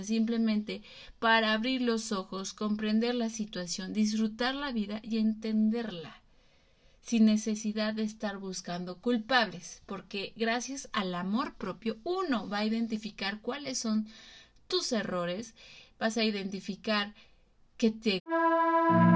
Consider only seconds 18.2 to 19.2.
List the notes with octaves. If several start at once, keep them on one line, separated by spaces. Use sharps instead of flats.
E4
A2 F3 A#3 D#4